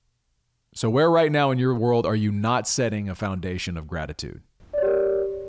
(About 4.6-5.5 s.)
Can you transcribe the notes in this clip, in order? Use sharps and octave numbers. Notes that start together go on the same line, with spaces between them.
G4 A#4 C#5 D5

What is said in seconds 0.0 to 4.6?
So, where right now in your world are you not setting a foundation of gratitude